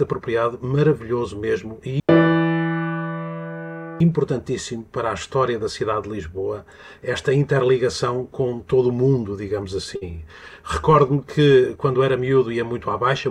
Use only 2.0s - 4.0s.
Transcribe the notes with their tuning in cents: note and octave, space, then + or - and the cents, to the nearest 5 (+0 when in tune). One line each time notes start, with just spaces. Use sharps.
E3 +0 D5 +0